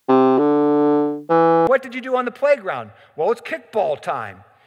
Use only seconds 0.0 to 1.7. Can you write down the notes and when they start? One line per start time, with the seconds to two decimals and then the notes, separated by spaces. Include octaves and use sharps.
0.09 C3
0.38 D3
1.30 E3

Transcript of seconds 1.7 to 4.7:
what did you do on the playground? Well, it's kickball time